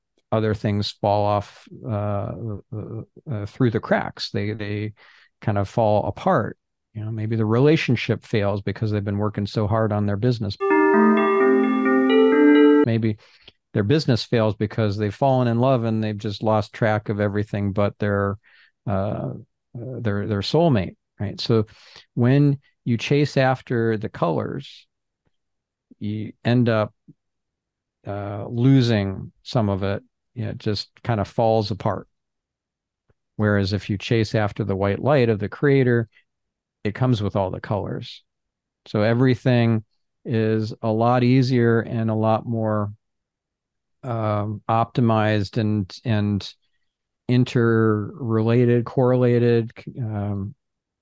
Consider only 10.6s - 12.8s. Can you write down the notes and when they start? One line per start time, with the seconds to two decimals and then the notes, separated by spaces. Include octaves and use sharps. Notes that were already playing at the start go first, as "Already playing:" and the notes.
Already playing: G4
10.70 D#4
10.94 A3
11.17 G4
11.40 C4
11.64 G4
11.86 C4
12.10 A4
12.32 D4
12.55 A4